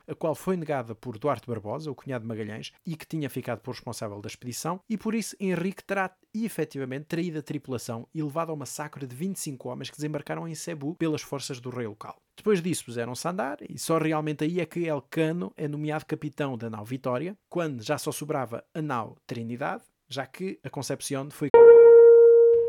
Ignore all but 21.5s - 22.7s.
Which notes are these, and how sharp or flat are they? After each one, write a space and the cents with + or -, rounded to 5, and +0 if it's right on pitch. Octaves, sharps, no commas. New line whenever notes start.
A#4 +0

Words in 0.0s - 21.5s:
a qual foi negada por Duarte Barbosa, o cunhado de Magalhães, e que tinha ficado por responsável da expedição, e por isso Henrique terá efetivamente traído a tripulação e levado ao massacre de 25 homens que desembarcaram em Cebu pelas forças do rei local. Depois disso puseram-se a andar e só realmente aí é que Elcano é nomeado capitão da nau Vitória, quando já só sobrava a nau Trinidade, já que a Concepción foi